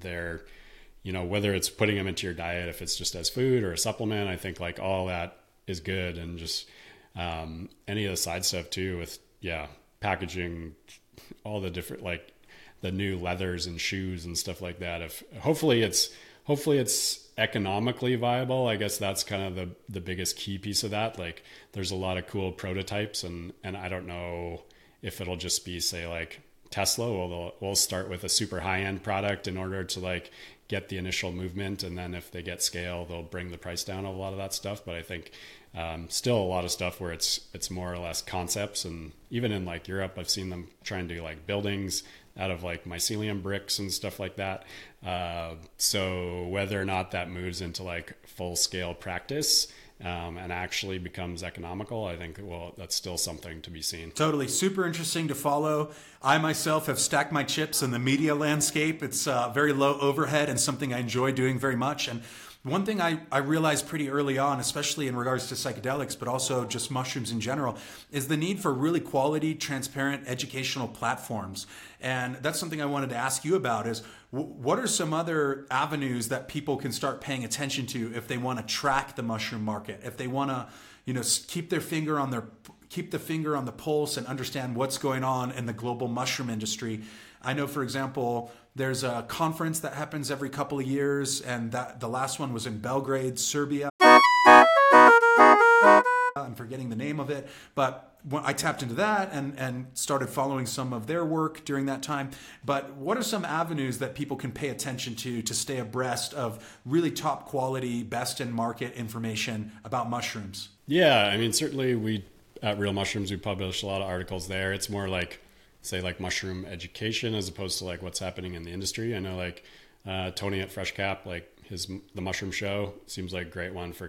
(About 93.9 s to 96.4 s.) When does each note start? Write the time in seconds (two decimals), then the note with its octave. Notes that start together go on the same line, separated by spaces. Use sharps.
94.01 B3 D#4 F#4 C#6
94.23 B5
94.46 B3 D#4 F#4 G#5
94.61 E5
94.76 C#5
94.92 B3 D#4 F#4 B4
95.07 A#4
95.22 A#4
95.37 B3 D#4 F#4 G#4
95.60 A#4
95.82 G#3 D#4 F#4 B4
96.05 B4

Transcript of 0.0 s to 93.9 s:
they're you know whether it's putting them into your diet if it's just as food or a supplement i think like all that is good. And just um, any of the side stuff too with yeah packaging all the different like the new leathers and shoes and stuff like that. If hopefully it's hopefully it's economically viable. I guess that's kind of the the biggest key piece of that. Like there's a lot of cool prototypes and and I don't know if it'll just be say like Tesla will we'll start with a super high end product in order to like get the initial movement and then if they get scale they'll bring the price down a lot of that stuff but i think um, still a lot of stuff where it's it's more or less concepts and even in like europe i've seen them trying to do like buildings out of like mycelium bricks and stuff like that. Uh, so whether or not that moves into like full scale practice um, and actually becomes economical, I think well that's still something to be seen. Totally, super interesting to follow. I myself have stacked my chips in the media landscape. It's uh, very low overhead and something I enjoy doing very much and one thing I, I realized pretty early on, especially in regards to psychedelics, but also just mushrooms in general, is the need for really quality, transparent educational platforms. And that's something I wanted to ask you about is what are some other avenues that people can start paying attention to if they want to track the mushroom market, if they want to, you know, keep their finger on their keep the finger on the pulse and understand what's going on in the global mushroom industry. I know, for example, there's a conference that happens every couple of years, and that the last one was in Belgrade, Serbia.